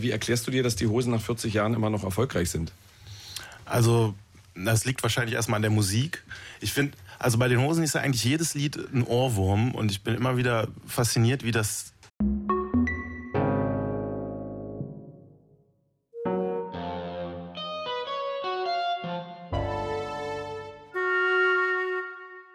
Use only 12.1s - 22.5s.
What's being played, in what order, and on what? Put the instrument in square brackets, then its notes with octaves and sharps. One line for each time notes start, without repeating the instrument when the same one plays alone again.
[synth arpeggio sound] C#2
F#4
E2
B6
[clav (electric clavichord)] G#1 C#3 G5 A5
[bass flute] A#4
[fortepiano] F#3
[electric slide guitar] F2
D#5
B4
C#5
F#4
F5
F3
[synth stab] G1 C#2 B5 [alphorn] D3 [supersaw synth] A4
[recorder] F#4 [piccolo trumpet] F6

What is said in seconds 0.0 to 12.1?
Wie erklärst du dir, dass die Hosen nach 40 Jahren immer noch erfolgreich sind? Also, das liegt wahrscheinlich erstmal an der Musik. Ich finde, also bei den Hosen ist ja eigentlich jedes Lied ein Ohrwurm und ich bin immer wieder fasziniert, wie das